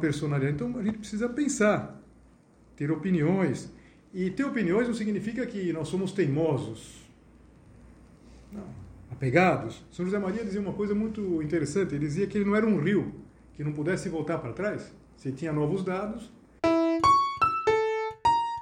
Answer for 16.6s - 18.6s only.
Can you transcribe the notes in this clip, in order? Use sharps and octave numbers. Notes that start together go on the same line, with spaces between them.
E4
C#6
E6
A4
A#5